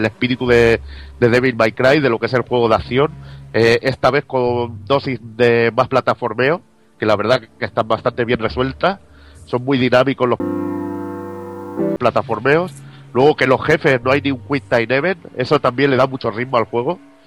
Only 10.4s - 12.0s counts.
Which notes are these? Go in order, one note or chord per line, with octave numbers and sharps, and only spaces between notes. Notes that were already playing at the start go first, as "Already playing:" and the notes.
Already playing: G2 F3 C4
E3 G3 D4